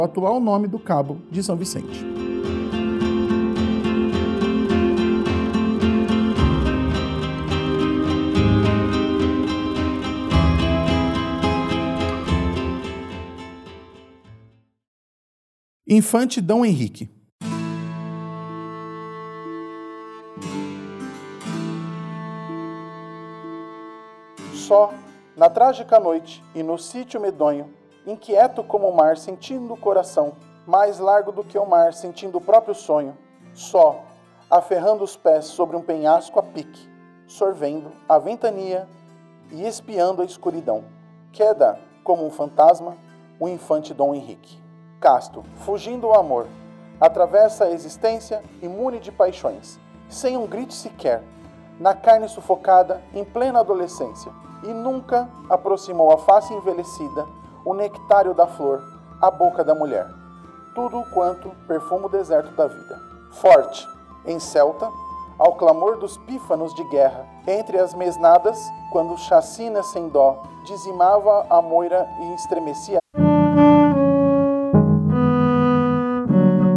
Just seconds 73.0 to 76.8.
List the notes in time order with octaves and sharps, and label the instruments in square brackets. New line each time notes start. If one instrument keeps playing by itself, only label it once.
[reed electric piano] F#2 D3 F3 G#3 [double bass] D4
[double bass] D4
C#4
[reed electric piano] F#2 D#3 G#3
[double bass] B3
[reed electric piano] D3 G3 A#3 D4 [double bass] F#3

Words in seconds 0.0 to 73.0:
atual nome do Cabo de São Vicente. Infante Dom Henrique. Só, na trágica noite e no sítio medonho, inquieto como o mar, sentindo o coração, mais largo do que o mar, sentindo o próprio sonho, só, aferrando os pés sobre um penhasco a pique, sorvendo a ventania e espiando a escuridão. Queda, como um fantasma, o infante Dom Henrique casto, fugindo o amor, atravessa a existência imune de paixões, sem um grito sequer, na carne sufocada, em plena adolescência, e nunca aproximou a face envelhecida, o nectário da flor, a boca da mulher. Tudo quanto perfuma o deserto da vida. Forte, em Celta, ao clamor dos pífanos de guerra, entre as mesnadas, quando chacina sem dó dizimava a moira e estremecia